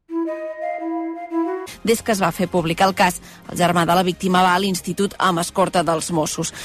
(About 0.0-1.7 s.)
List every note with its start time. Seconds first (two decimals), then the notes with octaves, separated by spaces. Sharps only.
0.09 E4
0.26 D#5
0.61 F5
0.80 E4
1.15 F5
1.30 E4
1.46 F#4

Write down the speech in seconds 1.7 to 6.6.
Des que es va fer publicar el cas, el germà de la víctima va a l'institut amb escorta dels Mossos.